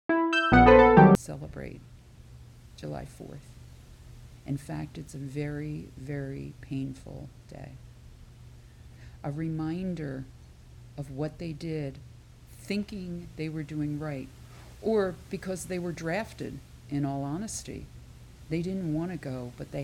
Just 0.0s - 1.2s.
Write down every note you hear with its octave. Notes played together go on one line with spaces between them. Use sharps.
E4
E6 G6
A#1 B3 F#5
B3 A4 B4 C5
A4
D#3 F#3 G3 G4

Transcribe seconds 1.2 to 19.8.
celebrate July 4th. In fact, it's a very, very painful day. A reminder of what they did, thinking they were doing right, or because they were drafted, in all honesty. They didn't want to go, but they